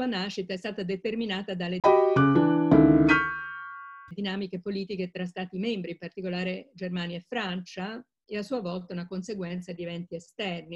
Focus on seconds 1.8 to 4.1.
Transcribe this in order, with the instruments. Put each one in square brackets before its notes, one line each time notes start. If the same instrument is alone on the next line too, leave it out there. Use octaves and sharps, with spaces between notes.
[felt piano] F#4 G4 D#5 G5 B5
C#3 D6 F#6
E3 D4
C#2 D3 D#3 E4
C#6 F6 G6 B6 D#7